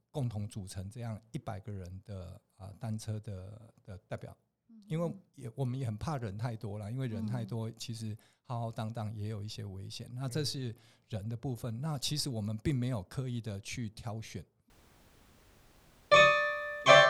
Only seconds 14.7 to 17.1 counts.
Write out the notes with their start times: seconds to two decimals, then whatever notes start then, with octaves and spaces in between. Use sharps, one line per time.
16.12 D5 C#6 D#6
16.86 C#5 D5 E5 G5 C6 C#6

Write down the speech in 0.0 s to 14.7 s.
共同组成这样一百个人的啊单车的的代表，因为也我们也很怕人太多了，因为人太多其实浩浩荡荡也有一些危险。那这是人的部分，那其实我们并没有刻意的去挑选，